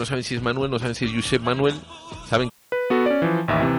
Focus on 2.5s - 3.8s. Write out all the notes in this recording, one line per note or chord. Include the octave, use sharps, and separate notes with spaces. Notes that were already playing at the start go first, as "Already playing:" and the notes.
B4
B3 F#4 A4
C#4 D5
E3 F3
A1 D#2 E5
C3 E3